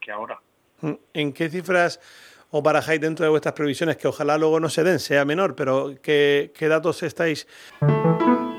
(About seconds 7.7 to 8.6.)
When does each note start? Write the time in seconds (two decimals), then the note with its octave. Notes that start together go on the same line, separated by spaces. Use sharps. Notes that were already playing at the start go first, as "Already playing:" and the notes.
7.82 D3
7.88 A3
8.04 E3
8.20 E4
8.27 B3